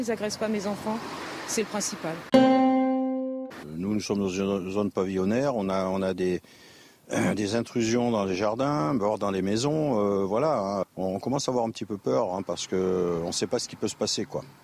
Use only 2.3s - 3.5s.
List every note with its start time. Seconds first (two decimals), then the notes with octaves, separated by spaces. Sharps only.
2.34 C4